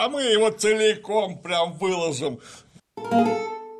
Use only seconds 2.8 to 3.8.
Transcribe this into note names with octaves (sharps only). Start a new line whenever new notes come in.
A4
A#4
A#3
G#4
A4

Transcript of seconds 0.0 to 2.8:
а мы его целиком прям выложим.